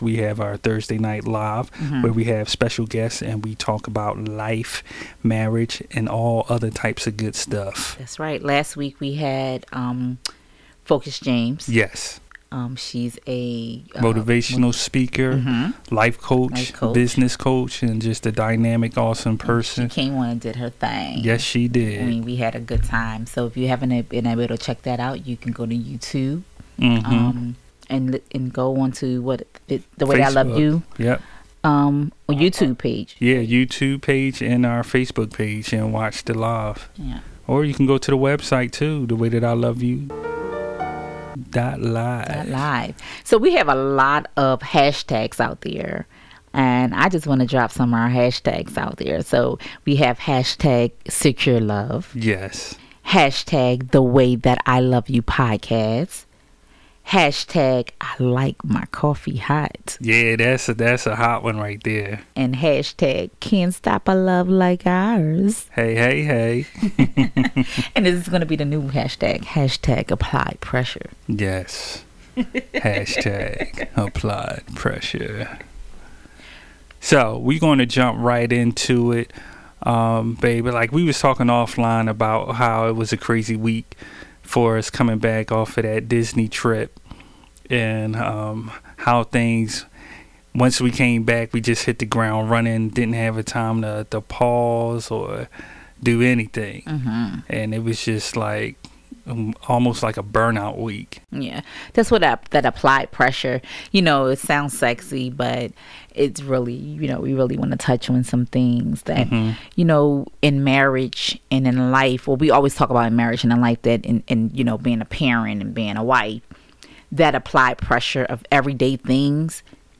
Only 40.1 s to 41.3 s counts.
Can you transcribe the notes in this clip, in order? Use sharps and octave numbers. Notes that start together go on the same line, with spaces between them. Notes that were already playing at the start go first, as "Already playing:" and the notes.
Already playing: D#2 A4
A#4
D#3
F#3
D5
D#2 F#5